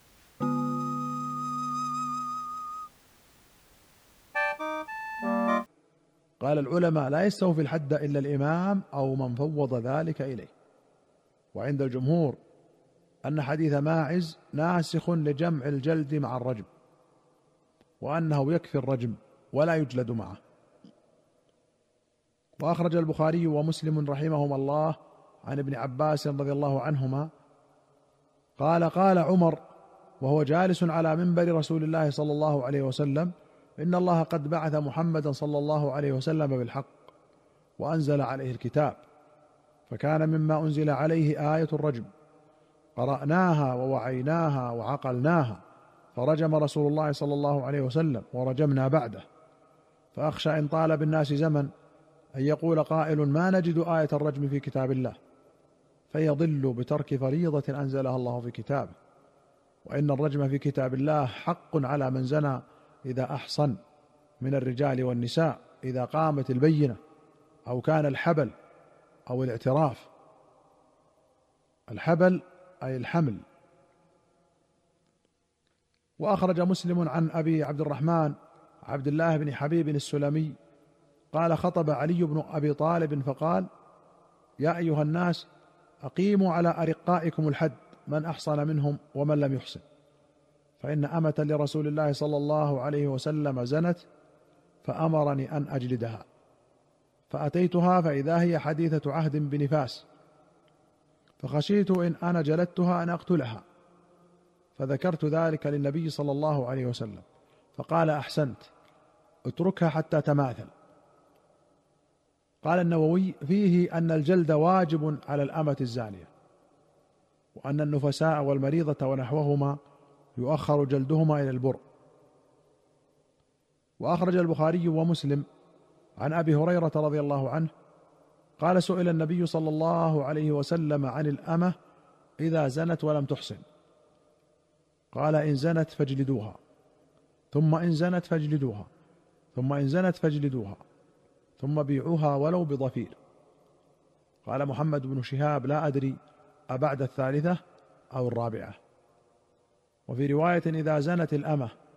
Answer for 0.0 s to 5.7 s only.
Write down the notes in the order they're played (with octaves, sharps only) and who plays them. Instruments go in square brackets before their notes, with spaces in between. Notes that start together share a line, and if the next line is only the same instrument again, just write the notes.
[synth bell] D3 B3 [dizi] D#6
[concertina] D5 G5 A5
D#4 D6
A5
[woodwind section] G3 A#3
[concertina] F4 D#5 D6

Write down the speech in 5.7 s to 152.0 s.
قال العلماء لا يستوفي الحد إلا الإمام أو من فوض ذلك إليه. وعند الجمهور أن حديث ماعز ناسخ لجمع الجلد مع الرجم وأنه يكفي الرجم ولا يجلد معه. وأخرج البخاري ومسلم رحمهما الله عن ابن عباس رضي الله عنهما قال قال عمر وهو جالس على منبر رسول الله صلى الله عليه وسلم إن الله قد بعث محمدا صلى الله عليه وسلم بالحق وأنزل عليه الكتاب. فكان مما أنزل عليه آية الرجم. قرأناها ووعيناها وعقلناها. فرجم رسول الله صلى الله عليه وسلم ورجمنا بعده. فأخشى إن طال بالناس زمن أن يقول قائل ما نجد آية الرجم في كتاب الله. فيضل بترك فريضة أنزلها الله في كتابه. وإن الرجم في كتاب الله حق على من زنى إذا أحصن من الرجال والنساء إذا قامت البينة أو كان الحبل أو الاعتراف. الحبل أي الحمل. وأخرج مسلم عن أبي عبد الرحمن عبد الله بن حبيب السلمي قال خطب علي بن أبي طالب فقال يا أيها الناس أقيموا على أرقائكم الحد من أحصن منهم ومن لم يحصن. فإن أمة لرسول الله صلى الله عليه وسلم زنت فأمرني أن أجلدها. فأتيتها فإذا هي حديثة عهد بنفاس. فخشيت إن أنا جلدتها أن أقتلها. فذكرت ذلك للنبي صلى الله عليه وسلم. فقال أحسنت. اتركها حتى تماثل. قال النووي فيه أن الجلد واجب على الأمة الزانية وأن النفساء والمريضة ونحوهما يؤخر جلدهما إلى البر. وأخرج البخاري ومسلم عن أبي هريرة رضي الله عنه قال سئل النبي صلى الله عليه وسلم عن الأمة إذا زنت ولم تحصن قال إن زنت فاجلدوها. ثم إن زنت فاجلدوها. ثم إن زنت فاجلدوها. ثم بيعوها ولو بضفير. قال محمد بن شهاب لا أدري أبعد الثالثة أو الرابعة. وفي رواية إذا زنت الأمة